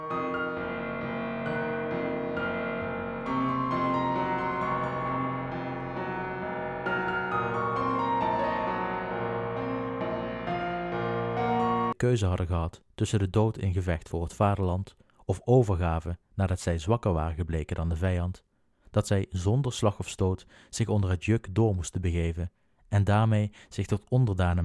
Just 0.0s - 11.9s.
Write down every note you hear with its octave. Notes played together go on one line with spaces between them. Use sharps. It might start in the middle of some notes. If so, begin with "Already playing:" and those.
Already playing: D#3 C#6
F2 D#6
F6
F#1
F#1
D#3 F#6
F2
F#1 F6
F#1
C3 C#6
C6
F2 C6
A#5
F#3
C6
F1 C#6
C#6
C3
F2
F#3
F1
F#3 F6
F6
A#2 D#6
C#6
C4 C6
A#5
A#1 A5
C#5
D#5
F#3
A#2
C4
A#1
F3 F5
A#2
A#3 F#5
C#6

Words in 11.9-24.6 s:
keuze hadden gehad tussen de dood in gevecht voor het vaderland of overgave nadat zij zwakker waren gebleken dan de vijand, dat zij zonder slag of stoot zich onder het juk door moesten begeven en daarmee zich tot onderdanen